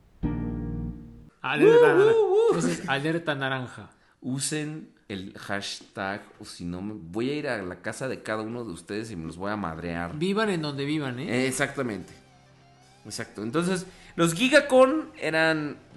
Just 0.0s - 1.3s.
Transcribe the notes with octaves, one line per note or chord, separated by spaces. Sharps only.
A#1 D#3 A#3 D4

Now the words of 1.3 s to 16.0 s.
Alerta Uh, naranja. uh, uh. Ese es alerta naranja. Usen el hashtag o si no me voy a ir a la casa de cada uno de ustedes y me los voy a madrear. Vivan en donde vivan. Eh, Exactamente. Exacto. Entonces, los Gigacon eran